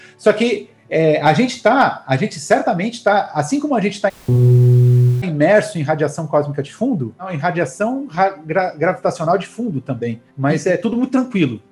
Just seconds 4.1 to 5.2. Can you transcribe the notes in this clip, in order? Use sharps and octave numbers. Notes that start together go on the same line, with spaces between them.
B2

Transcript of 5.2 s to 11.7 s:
imerso em radiação cósmica de fundo, em radiação gra gravitacional de fundo também. Mas é tudo muito tranquilo.